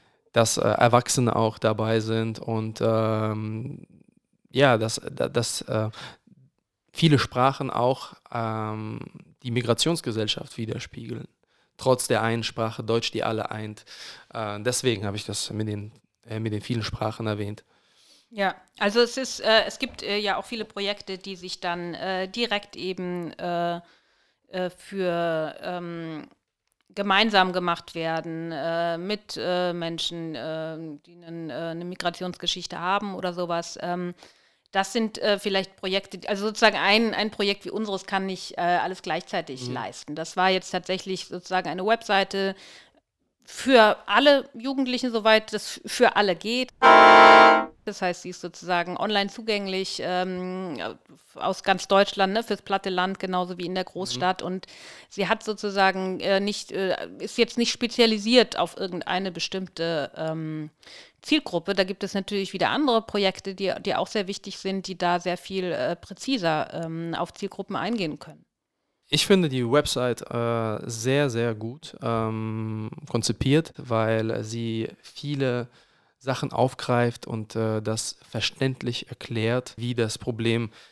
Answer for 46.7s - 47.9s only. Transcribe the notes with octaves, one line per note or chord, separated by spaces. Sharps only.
A3 C4 D#4 E4 F#4 A#4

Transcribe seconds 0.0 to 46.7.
dass äh, Erwachsene auch dabei sind und ähm, ja, dass, dass äh, viele Sprachen auch ähm, die Migrationsgesellschaft widerspiegeln. Trotz der einen Sprache Deutsch, die alle eint. Äh, deswegen habe ich das mit den, äh, mit den vielen Sprachen erwähnt. Ja, also es ist, äh, es gibt äh, ja auch viele Projekte, die sich dann direkt eben für ähm, gemeinsam gemacht werden äh, mit äh, Menschen, äh, die äh, eine Migrationsgeschichte haben oder sowas. Ähm, das sind äh, vielleicht Projekte, also sozusagen ein, ein Projekt wie unseres kann nicht äh, alles gleichzeitig mhm. leisten. Das war jetzt tatsächlich sozusagen eine Webseite, für alle Jugendlichen, soweit das für alle geht.